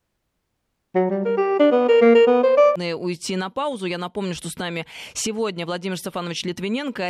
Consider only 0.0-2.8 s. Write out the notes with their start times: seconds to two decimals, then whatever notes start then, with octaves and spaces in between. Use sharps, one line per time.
0.95 F#3
1.10 G3
1.25 A#4
1.37 G4
1.60 D4
1.72 B3
1.88 A#4
2.01 A#3
2.15 A#4
2.27 B3
2.43 C5
2.57 D5